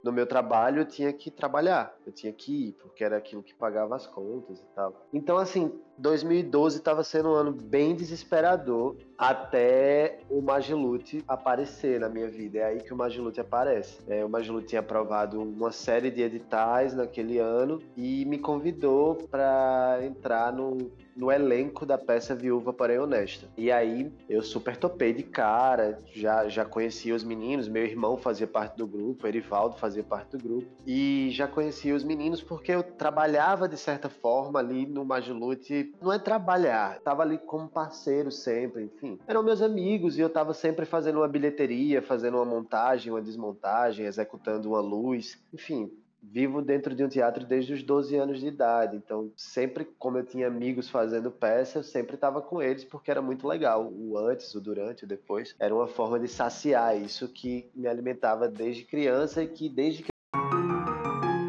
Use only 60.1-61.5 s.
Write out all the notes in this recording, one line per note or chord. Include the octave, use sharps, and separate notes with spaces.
C#3 C#6
F3 D#6
D#2 D6
A#3 D#6
C#3 D6
F3 G#5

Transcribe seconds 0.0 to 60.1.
No meu trabalho, eu tinha que trabalhar, eu tinha que ir, porque era aquilo que pagava as contas e tal. Então, assim, 2012 estava sendo um ano bem desesperador até o Magilute aparecer na minha vida. É aí que o Magilute aparece. É, o Magilute tinha aprovado uma série de editais naquele ano e me convidou para entrar no no elenco da peça Viúva Porém Honesta. E aí eu super topei de cara, já, já conhecia os meninos, meu irmão fazia parte do grupo, Erivaldo fazia parte do grupo, e já conhecia os meninos porque eu trabalhava de certa forma ali no Magilute, não é trabalhar, tava ali como parceiro sempre, enfim. Eram meus amigos e eu tava sempre fazendo uma bilheteria, fazendo uma montagem, uma desmontagem, executando uma luz, enfim, vivo dentro de um teatro desde os 12 anos de idade. Então, sempre, como eu tinha amigos fazendo peça, eu sempre estava com eles porque era muito legal. O antes, o durante, o depois. Era uma forma de saciar isso que me alimentava desde criança e que desde que